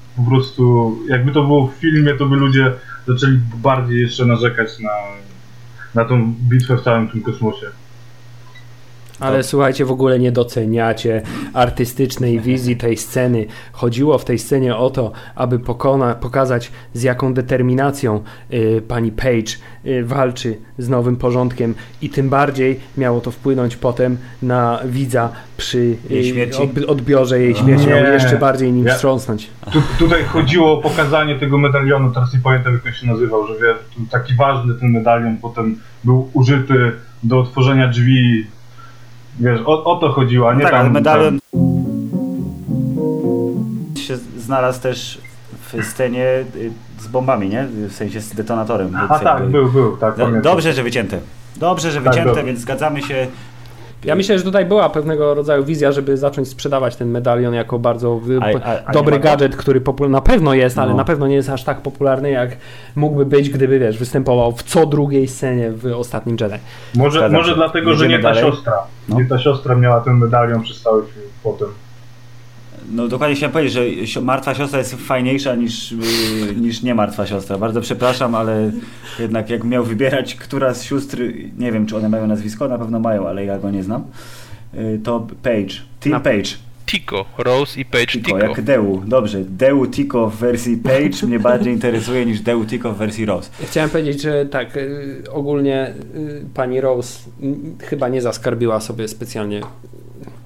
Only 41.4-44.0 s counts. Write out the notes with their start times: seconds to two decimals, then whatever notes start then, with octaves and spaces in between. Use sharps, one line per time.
41.53 F2 C3 F3 C4 F#4
41.83 A#2 A3 C#4
42.11 C#3 F#3 C4
42.39 D#2 C#3 F#3
42.67 C#2 C3 D#3 A3 C4
42.95 D#3 F#3 C4 D#4 A#4
43.23 A#2 F#3 C4 F4 A#4
43.53 C3 F#3 A3
43.80 D#3